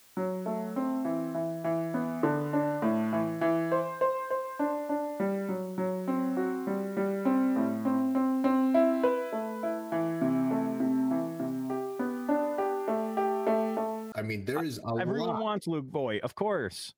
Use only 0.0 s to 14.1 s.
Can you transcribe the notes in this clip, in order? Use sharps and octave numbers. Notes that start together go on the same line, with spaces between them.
F#3
A3
C4
E3
E3
E3
B3
D3
D4
A2
E3
E3
C5
C5
C5
D4
D4
G3
F#3
F#3
C4
F#4
G3
G3
C4
A2
C4
C4
C4
E4
B4
A3
E4
E3
C3
A3
C3
E3
C3
G4
B3
D4
G4
A3
G4
A3
A3